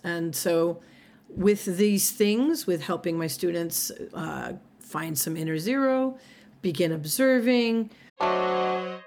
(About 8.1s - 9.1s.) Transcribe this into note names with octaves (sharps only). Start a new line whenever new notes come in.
F#3 A3 D4 F#4 C5 C#5 D#5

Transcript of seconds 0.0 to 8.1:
And so, with these things, with helping my students uh, find some inner zero, begin observing,